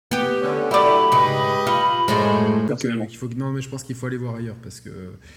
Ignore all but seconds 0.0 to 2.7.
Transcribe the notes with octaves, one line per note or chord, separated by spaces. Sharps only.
B3 G4
D3 C#4
F#3 A3 E4 G4 D5 B5
G#2 C#3 G4 B4 D#5
F4 B5
F#2 A2 G#3 C5 C#5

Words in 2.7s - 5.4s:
qu'il hein, faut, qu'il faut non, mais je pense qu'il faut aller voir ailleurs parce que